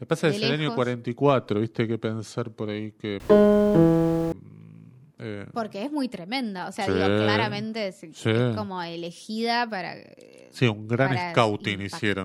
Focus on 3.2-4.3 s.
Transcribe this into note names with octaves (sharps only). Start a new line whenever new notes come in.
G#3
E3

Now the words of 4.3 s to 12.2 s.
mm, eh, Porque es muy tremenda. O sea, Sí. digo, claramente es, Sí. es como elegida para. sí, un gran para scouting hicieron.